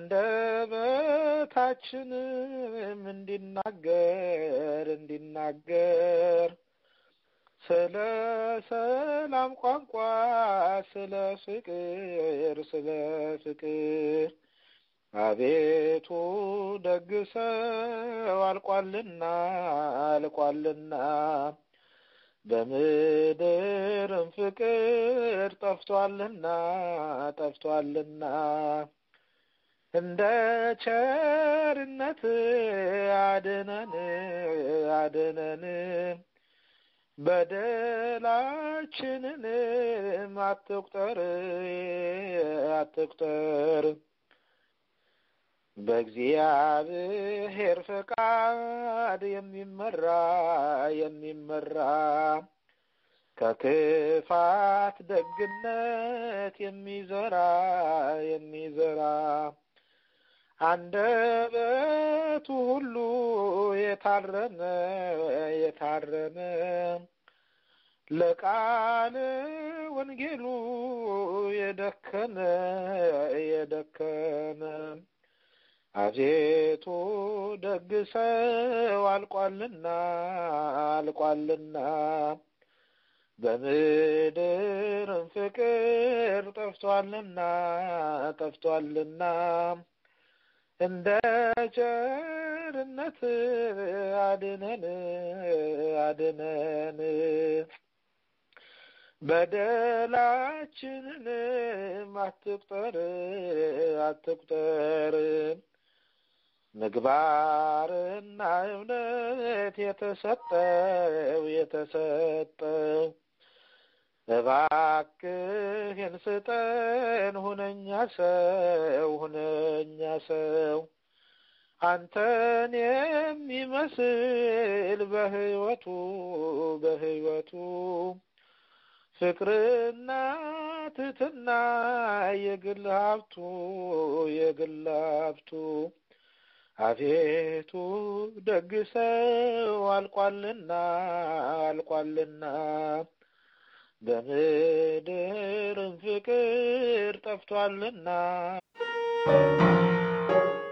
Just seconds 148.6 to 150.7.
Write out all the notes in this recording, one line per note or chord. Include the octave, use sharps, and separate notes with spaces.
A#4
D2 C#4 D5
A1 F2
G#4 C#5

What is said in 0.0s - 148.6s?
አንደበታችንም እንዲናገር እንዲናገር ስለ ሰላም ቋንቋ ስለ ፍቅር ስለ ፍቅር አቤቱ ደግ ሰው አልቋልና አልቋልና በምድርም ፍቅር ጠፍቷልና ጠፍቷልና እንደ ቸርነት አድነን አድነን በደላችንን አትቁጠር አትቁጠር። በእግዚአብሔር ፈቃድ የሚመራ የሚመራ ከክፋት ደግነት የሚዘራ የሚዘራ አንደበቱ ሁሉ የታረመ የታረመ ለቃል ወንጌሉ የደከመ የደከመ። አቤቱ ደግ አልቋልና አልቋልና በምድርም ፍቅር ጠፍቷልና ጠፍቷልና እንደ ቸርነት አድነን አድነን። በደላችንን አትቁጠር አትቁጠር። ምግባርና እውነት የተሰጠው የተሰጠው እባክህን ስጠን ሁነኛ ሰው ሁነኛ ሰው አንተን የሚመስል በህይወቱ በህይወቱ ፍቅርና ትትና የግል ሀብቱ የግል ሀብቱ አቤቱ ደግ ሰው አልቋልና አልቋልና በምድርም ፍቅር ጠፍቷልና